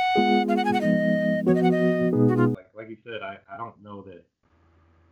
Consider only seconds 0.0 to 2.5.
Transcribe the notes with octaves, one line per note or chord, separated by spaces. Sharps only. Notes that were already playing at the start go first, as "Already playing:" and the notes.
Already playing: F#5
G#3 B3 F4 G#4
F5
F#5
G#5
F#5
F3 G#3 B3 D#4 D#5
F3 B3 F#4 C#5
D#5
F#5
D#5
B2 G#3 B3 D#4 G#4
F#4
F4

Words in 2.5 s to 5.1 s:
Like like you said, I I don't know that.